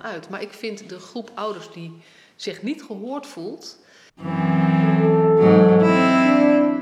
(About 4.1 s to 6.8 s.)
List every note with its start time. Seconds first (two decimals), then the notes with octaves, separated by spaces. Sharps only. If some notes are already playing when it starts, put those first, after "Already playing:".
4.22 F#2 E3 C4
4.83 A4
5.39 G#2 F#3
5.81 C4 E4
6.24 D4